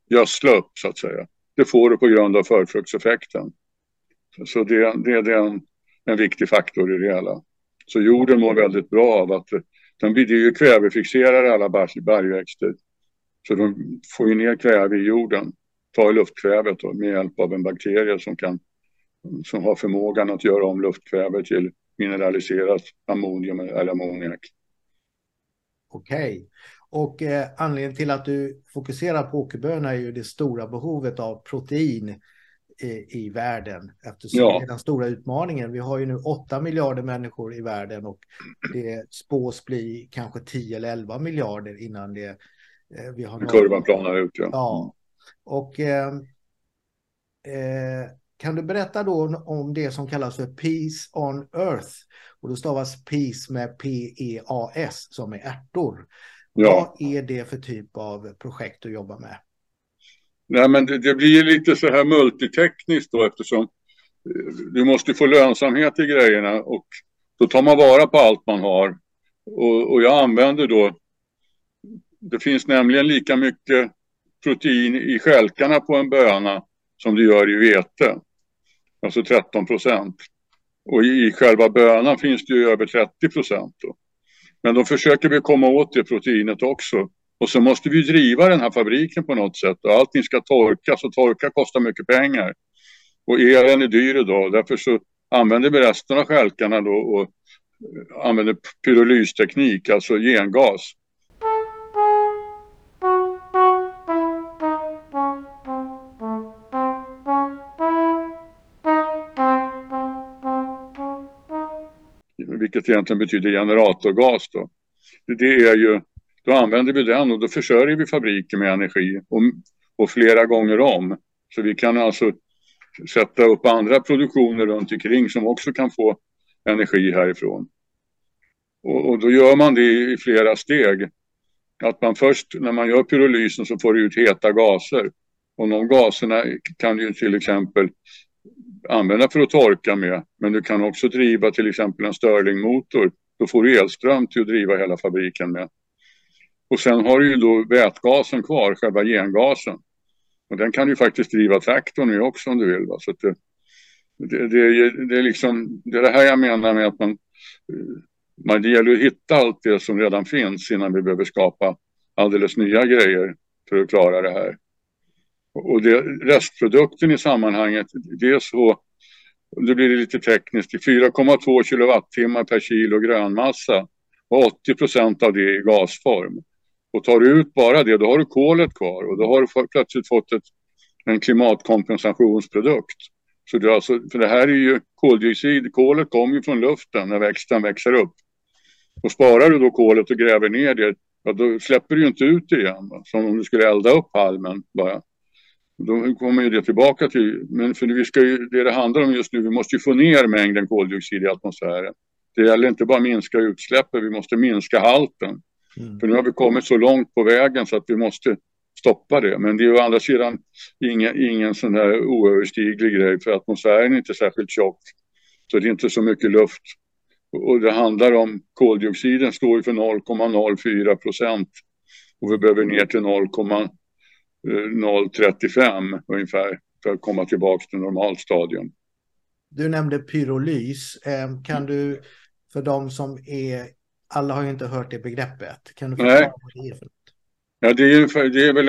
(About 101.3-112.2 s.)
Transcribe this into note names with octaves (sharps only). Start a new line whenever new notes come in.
A4
G#4
F#4
F#4
E4
D#4
C#4
C4
A3
C4
C#4
E4
D#4
C4
C4
C4
C#4
D#4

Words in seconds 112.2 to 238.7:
Vilket egentligen betyder generatorgas då. Det är ju, då använder vi den och då försörjer vi fabriken med energi och, och flera gånger om. Så vi kan alltså sätta upp andra produktioner runt omkring som också kan få energi härifrån. Och, och, då gör man det i flera steg. Att man först när man gör pyrolysen så får du ut heta gaser. Och de gaserna kan du till exempel använda för att torka med. Men du kan också driva till exempel en Stirlingmotor. Då får du elström till att driva hela fabriken med. Och sen har du ju då vätgasen kvar, själva gengasen. Och den kan du faktiskt driva traktorn med också om du vill. Va? Så det, det, det, det, är liksom, det är det här jag menar med att man, men det gäller att hitta allt det som redan finns innan vi behöver skapa alldeles nya grejer för att klara det här. Och det, restprodukten i sammanhanget, det är så, nu blir det lite tekniskt, 4,2 kilowattimmar per kilo grönmassa och 80 procent av det i gasform. Och tar du ut bara det, då har du kolet kvar och då har du plötsligt fått ett, en klimatkompensationsprodukt. Så det, alltså, för det här är ju koldioxid, kolet kommer ju från luften när växten växer upp. Och sparar du då kolet och gräver ner det, ja, då släpper du ju inte ut det igen. Va? Som om du skulle elda upp halmen bara. Då kommer ju det tillbaka till, men för vi ska ju, det det handlar om just nu, vi måste ju få ner mängden koldioxid i atmosfären. Det gäller inte bara att minska utsläppen, vi måste minska halten. Mm. För nu har vi kommit så långt på vägen så att vi måste stoppa det. Men det är å andra sidan ingen, ingen sån här oöverstiglig grej för atmosfären är inte särskilt tjock. Så det är inte så mycket luft. Och det handlar om koldioxiden står ju för 0,04 procent. Och vi behöver ner till 0,035 ungefär för att komma tillbaka till normalt stadium. Du nämnde pyrolys. Eh, kan du för de som är alla har ju inte hört det begreppet. Kan du förklara Nej. vad det är för något? Ja, det är, det är väl